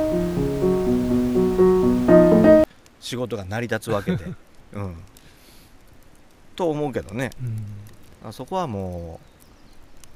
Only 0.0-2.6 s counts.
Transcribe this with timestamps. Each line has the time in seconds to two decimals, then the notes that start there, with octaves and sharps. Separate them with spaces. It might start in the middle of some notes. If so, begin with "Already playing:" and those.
Already playing: D#4
0.12 F3
0.37 C#3
0.62 F#3
0.86 B2
1.10 B2
1.35 F#3
1.58 F#3
1.83 B2
2.08 F3 D#4
2.32 A2
2.44 D#4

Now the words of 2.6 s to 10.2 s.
仕事が成り立つわけで、うん、と思うけどね。うん。あそこはも